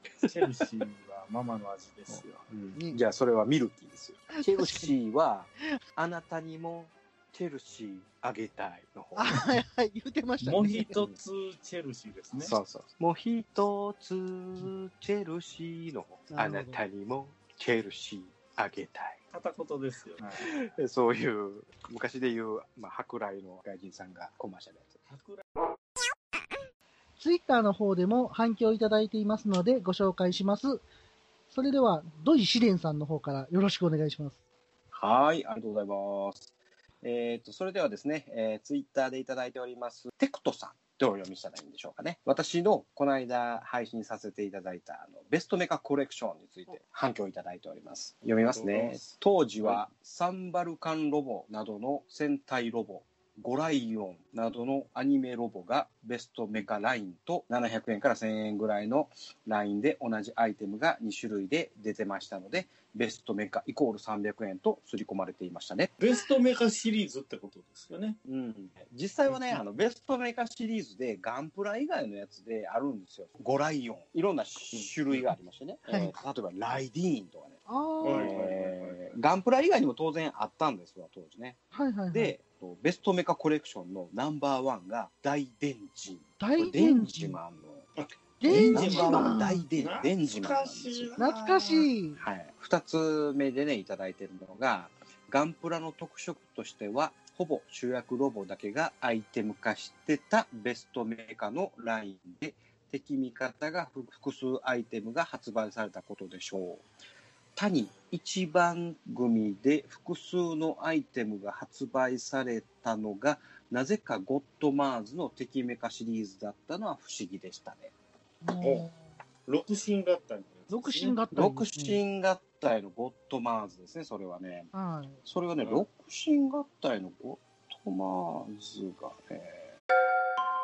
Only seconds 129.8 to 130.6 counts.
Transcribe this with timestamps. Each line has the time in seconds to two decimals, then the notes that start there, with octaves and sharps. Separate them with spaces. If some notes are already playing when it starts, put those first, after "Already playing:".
129.89 C5 F#5 F6 A6
130.37 C6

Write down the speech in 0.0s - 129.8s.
チェルシーはママの味ですよ。ねじゃあ、それはミルキーですよ。チェルシーは、あなたにも、チェルシーあげたいの方あ、。はいはい、言ってましたね。もう一つチェルシーですね。そうそう。もう一つ、チェルシーの方。あなたにも、チェルシーあげたい。片言ですよ。で そういう、昔で言う、まあ、舶来の外人さんがコマーシャルやってる桜ツイッターの方でも反響いただいていますのでご紹介します。それでは、土井試練さんの方からよろしくお願いします。はい、ありがとうございます。えっ、と、それではですね、えー、ツイッターでいただいております、テクトさん。どうお読みしたらいいんでしょうかね。私のこの間配信させていただいたあのベストメカコレクションについて反響いただいております。読みますね。当時はサンバルカンロボなどの戦隊ロボ、ゴライオンなどのアニメロボがベストメカラインと700円から1000円ぐらいの ラインで同じアイテムが2種類で出てましたので、ベストメカイコール300円と刷り込まれていましたね。ベストメカシリーズってことですよね。うん、実際はね、あの、ベストメカシリーズでガンプラ以外のやつであるんですよ。ゴライオン。いろんな種類がありましてね。はいえー例えば、ライディーンとかね。ああ、はいはいえーガンプラ以外にも当然あったんですわ、当時ね。はいはい。、で、とベストメカコレクションのナンバーワンが大電人。大電池。ジマンの。電池ナンバーワンがマン。大電デンジマンなんですよ。懐かしい。はい。二つ目でね、いただいてるのが、ガンプラの特色としては、ほぼ主役ロボだけがアイテム化してたベストメーカーのラインで、敵味方が複数アイテムが発売されたことでしょう。他に一番組で複数のアイテムが発売されたのが、なぜかゴッドマーズの敵メカシリーズだったのは不思議でしたね。も六神合体のやつですねう、独身合体、六。神合体のゴッドマーズですね、それはね。はい。それがね、うん六神合体のゴッドマーズがね、